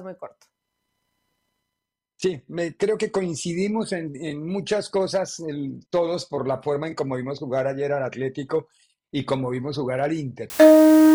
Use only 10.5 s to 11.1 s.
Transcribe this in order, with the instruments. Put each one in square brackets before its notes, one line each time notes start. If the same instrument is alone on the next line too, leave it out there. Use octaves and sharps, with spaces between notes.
[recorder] D#4 [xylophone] D#5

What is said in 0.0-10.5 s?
muy corto. Sí, me, creo que coincidimos en, muchas cosas todos por la forma en cómo vimos jugar ayer al Atlético y como vimos jugar al Inter.